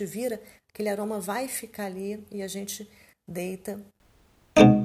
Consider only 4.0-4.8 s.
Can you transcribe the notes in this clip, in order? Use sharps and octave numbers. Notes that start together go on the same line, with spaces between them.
B2 G#3 C4 D#4